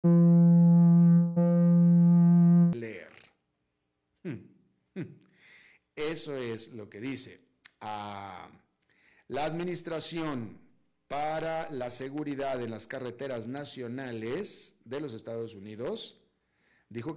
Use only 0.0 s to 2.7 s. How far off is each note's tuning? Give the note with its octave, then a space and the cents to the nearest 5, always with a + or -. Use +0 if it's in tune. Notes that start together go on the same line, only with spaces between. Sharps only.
F3 -40
F3 -25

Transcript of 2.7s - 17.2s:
leer. Hmm, hmm. Eso es lo que dice. Ah, la Administración para la Seguridad en las Carreteras Nacionales de los Estados Unidos dijo